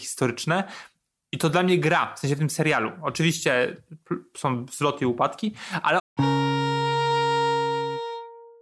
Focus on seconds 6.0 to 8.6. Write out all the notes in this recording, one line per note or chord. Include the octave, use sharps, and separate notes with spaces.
C#3 A#4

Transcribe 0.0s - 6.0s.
historyczne, i to dla mnie gra, w sensie w tym serialu. Oczywiście są wzloty i upadki, ale